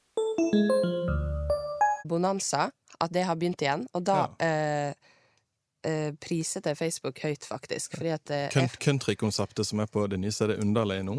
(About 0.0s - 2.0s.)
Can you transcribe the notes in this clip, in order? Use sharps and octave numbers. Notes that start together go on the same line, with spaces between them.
A4
E4
G#3
C5
F3
D2
D5
G#5